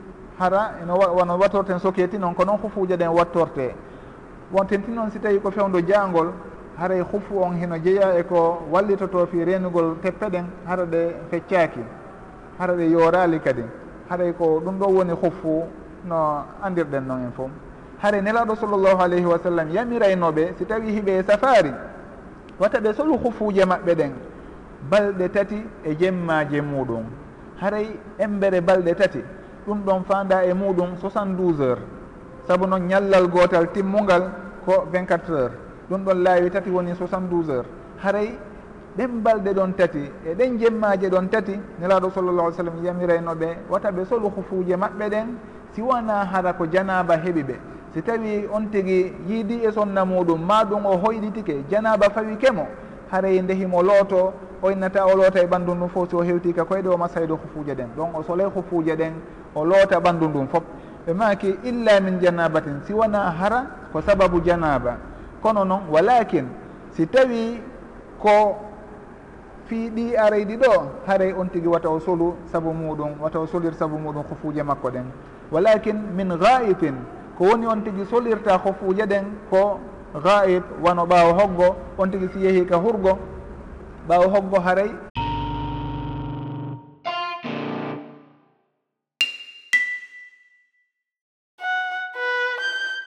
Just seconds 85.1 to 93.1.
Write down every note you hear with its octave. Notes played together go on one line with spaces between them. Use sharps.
G#1 B2 D3 A#5
F5 C6
A#2 D3
F7
B6
F#5
B4
G6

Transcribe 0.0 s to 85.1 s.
Hara eno wono wattorten soketi noon ko noon hofuje ɗen wattorte. Won tenti noon si tawi ko fewdo jangol haray hufu on hino jeeya e ko wallitoto fi renugol teppe ɗen hara ɗe feccaki hara ɗe yorali kadi. Haray ko ɗum ɗo woni hufu no andirɗen noon en fof. Haare nelaɗo sallllahu alayhi wa sallam yamiraynoɓe si tawi hiɓe e safari wata ɓe solu hufuje maɓɓe ɗen balɗe tati e jemmaje muɗum. Haray embere balɗe tati ɗum ɗon fanda e muɗum 72 heures. Saabu noon ñallal gotal timmugal ko 24 heures. Ɗum ɗon laawi tati woni 72 heures. Haray ɗen balɗe ɗon tati e ɗen jemmaje ɗon tati nelaɗo sallallah alih w sallam yamiraynoɓe wata ɓe solu hufuje maɓɓe ɗen siwana hara ko janaba heeɓi ɓe. si tawi on tigi yiidi e sonna muɗum ma ɗum o hoyɗitike janaba fawi kemo. Haray e ndehimo looto o innata o loota e ɓanndu ndum fof si o hewtika koyɗe o masaydo hufuuje ɗen. Donc o solay hufuuje ɗen o loota ɓanndu ndum fof ɓe maki illa min janabatin si wona hara ko sababu janaba. Kono noon walakin si tawi ko fii ɗi arayɗi ɗo haray on tigi wata o solu sabu muɗum wata o solir sabu muɗum hufuuje makko ɗen. Walakin min gaitin ko woni on tigi solirta hofuuje ɗen ko gaib wano ɓaawo hoggo on tigi si yehi ka hurgo. Ɓaawo hoggo haray